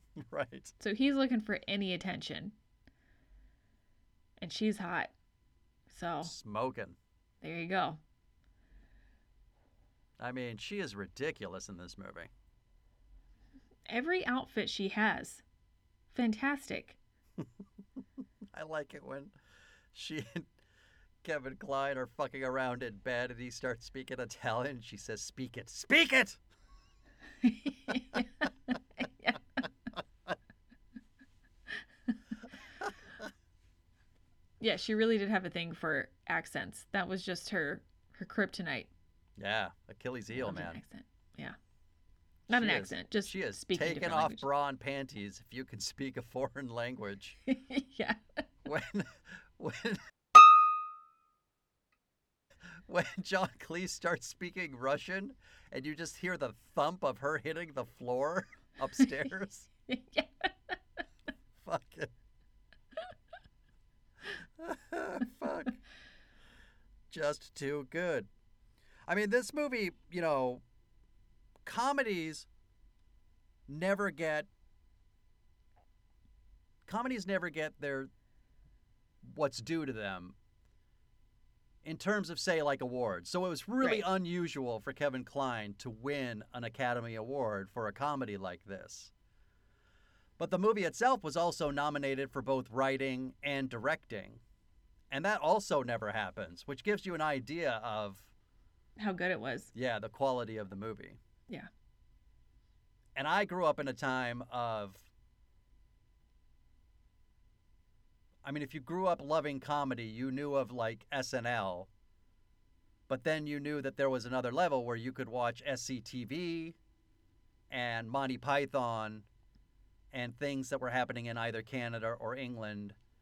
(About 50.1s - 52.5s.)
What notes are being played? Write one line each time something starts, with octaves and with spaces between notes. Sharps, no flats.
D#6 E6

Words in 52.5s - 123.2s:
when John Cleese starts speaking Russian and you just hear the thump of her hitting the floor upstairs. yeah. Fuck it. Fuck. Just too good. I mean, this movie, you know, comedies never get comedies never get their what's due to them in terms of say like awards. So it was really Right. unusual for Kevin Kline to win an Academy Award for a comedy like this. But the movie itself was also nominated for both writing and directing. And that also never happens, which gives you an idea of, How good it was. yeah, the quality of the movie. Yeah. And I grew up in a time of, I mean, if you grew up loving comedy, you knew of like SNL, but then you knew that there was another level where you could watch SCTV and Monty Python and things that were happening in either Canada or England.